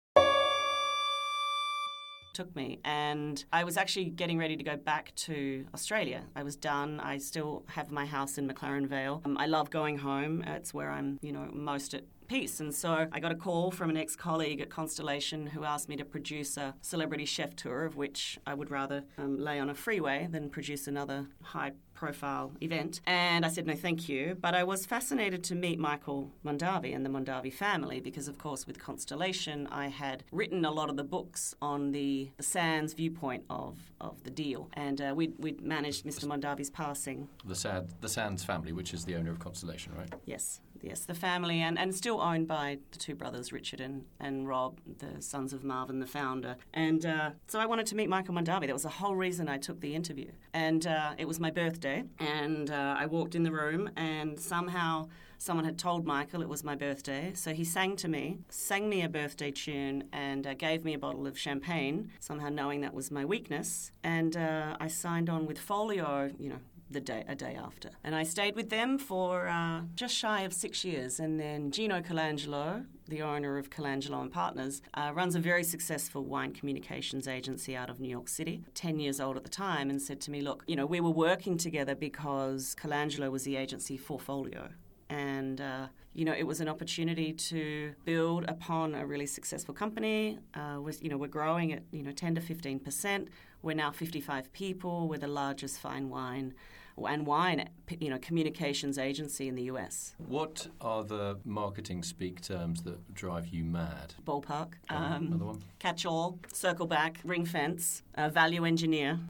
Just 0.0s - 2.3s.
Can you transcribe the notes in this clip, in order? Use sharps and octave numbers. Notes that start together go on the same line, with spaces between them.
C#5 D6